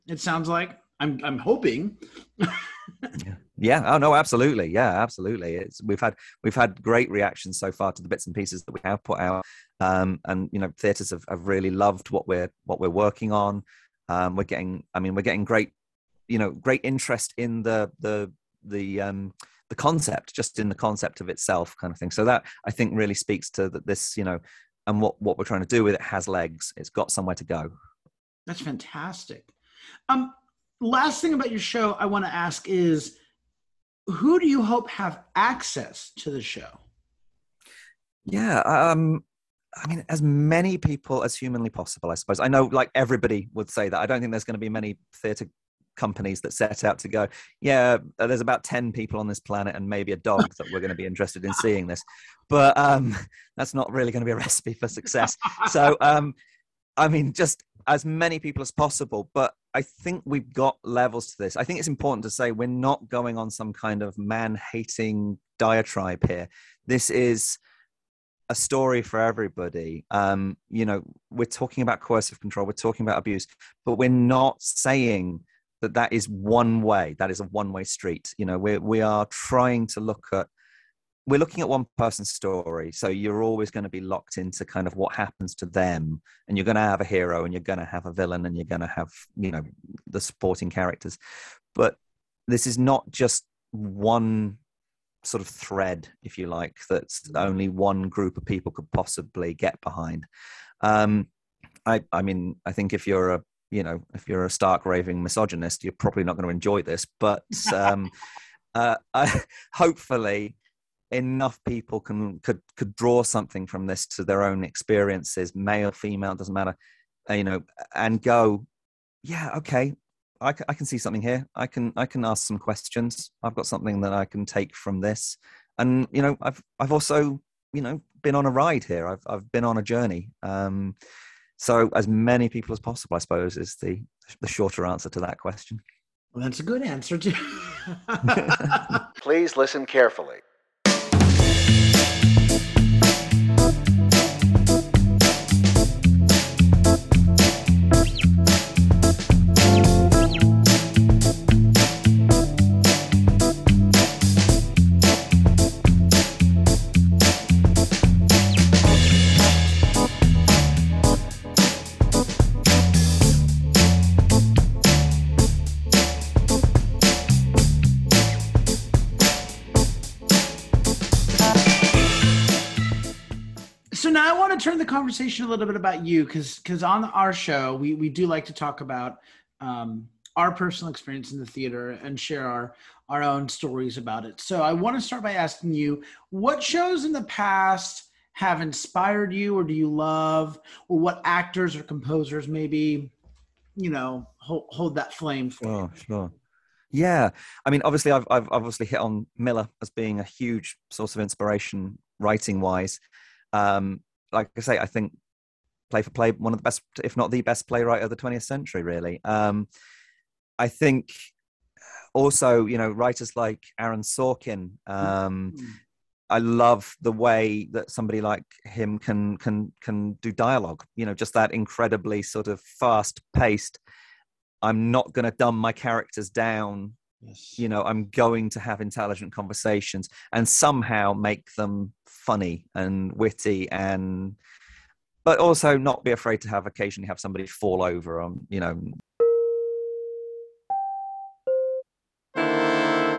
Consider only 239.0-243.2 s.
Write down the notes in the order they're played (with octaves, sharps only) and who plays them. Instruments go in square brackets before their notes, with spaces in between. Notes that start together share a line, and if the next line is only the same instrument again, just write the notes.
[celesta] A#4
G5
C5
[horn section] D3 D#3 A#3 E4 A4 C5